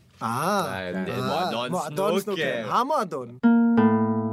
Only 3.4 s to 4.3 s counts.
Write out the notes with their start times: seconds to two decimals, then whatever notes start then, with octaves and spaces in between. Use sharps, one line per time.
3.43 A#3
3.77 A2